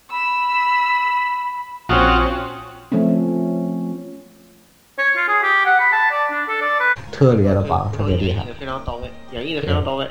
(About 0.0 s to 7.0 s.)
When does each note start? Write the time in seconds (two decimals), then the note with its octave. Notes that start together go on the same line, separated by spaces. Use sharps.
0.11 B5 E6
1.89 A#1 C4 C#4 F4 F#4 D#6
2.92 F3 A3 C4 C#4
4.98 C#5
5.16 F4
5.28 G#4
5.42 G4
5.66 F#5
5.79 B5
5.92 A5
6.11 D5
6.31 D4
6.48 A4
6.61 D5
6.80 B4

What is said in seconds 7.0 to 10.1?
特别的棒，特别厉害演绎。的非常到位，演绎的非常到位。